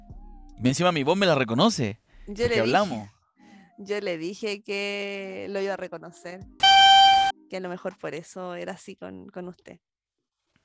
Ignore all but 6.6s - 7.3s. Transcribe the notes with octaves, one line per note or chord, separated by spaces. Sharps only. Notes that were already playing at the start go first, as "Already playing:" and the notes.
G5